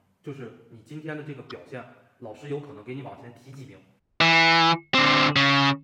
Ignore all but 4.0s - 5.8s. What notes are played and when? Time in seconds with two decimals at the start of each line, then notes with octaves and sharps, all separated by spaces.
4.21 E3
4.95 D3 C4
5.36 C#3